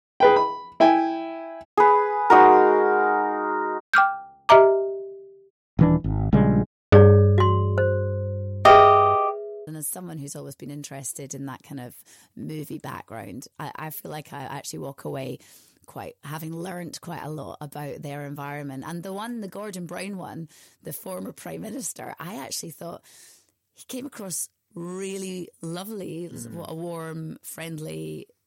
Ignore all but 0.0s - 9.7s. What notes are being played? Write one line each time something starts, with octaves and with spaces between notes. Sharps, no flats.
G#4 B4 G5
B5
E4 G5 G#5
G#4 B4
G#3 D#4 F#4 A#4
G5 D6 F6 G6
G4 D#5 E5 A#5 D6
D#1 E3 D4
G#1
A#1 C#3 G3 G#3
G2 G#4 C#5 D5
F#4 C6
C5
G4 G#4 B4 D#5 E5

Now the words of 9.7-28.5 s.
And as someone who's always been interested in that kind of movie background, I, I feel like I actually walk away quite having learnt quite a lot about their environment. And the one, the Gordon Brown one, the former prime minister, I actually thought he came across really lovely. What a warm, friendly,